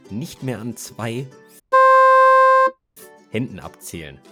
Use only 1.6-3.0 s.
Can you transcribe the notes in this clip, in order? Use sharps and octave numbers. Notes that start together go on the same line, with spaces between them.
C5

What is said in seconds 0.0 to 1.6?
nicht mehr an zwei